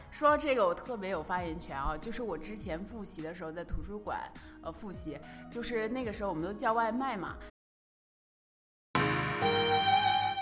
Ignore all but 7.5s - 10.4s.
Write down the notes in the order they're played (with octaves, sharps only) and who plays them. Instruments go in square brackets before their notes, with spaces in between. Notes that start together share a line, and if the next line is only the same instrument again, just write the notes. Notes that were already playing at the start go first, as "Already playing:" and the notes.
[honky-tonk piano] A#1 G#2 [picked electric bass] D#2 C3
[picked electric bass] G#1 G2 [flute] A#4 [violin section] G5
[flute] G#5